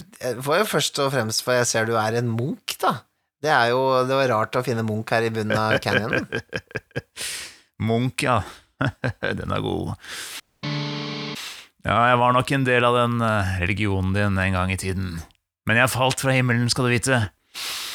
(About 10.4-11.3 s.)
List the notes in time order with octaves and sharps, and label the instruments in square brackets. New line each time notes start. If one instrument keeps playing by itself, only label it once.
[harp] D3 [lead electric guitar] G#3 A3